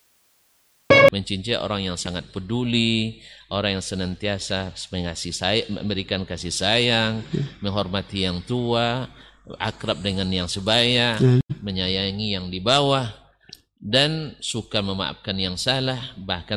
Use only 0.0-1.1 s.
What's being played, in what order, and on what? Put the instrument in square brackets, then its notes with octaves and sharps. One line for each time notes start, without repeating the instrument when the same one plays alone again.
[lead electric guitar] C#5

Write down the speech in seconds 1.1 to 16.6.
mencintai orang yang sangat peduli, orang yang senantiasa mengasih say memberikan kasih sayang, menghormati yang tua, akrab dengan yang sebaya, menyayangi yang di bawah dan suka memaafkan yang salah, bahkan